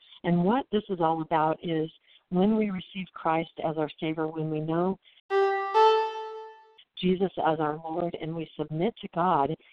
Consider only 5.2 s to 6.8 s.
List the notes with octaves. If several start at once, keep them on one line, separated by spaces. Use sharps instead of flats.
G4
A4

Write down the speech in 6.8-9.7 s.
Jesus as our Lord and we submit to God,